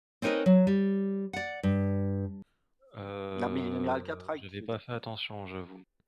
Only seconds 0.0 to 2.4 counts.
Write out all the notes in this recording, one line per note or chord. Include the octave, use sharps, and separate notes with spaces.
C4 C#4 D#4 A#4 B4 D#5
F#3
G3
D5 F#5
G2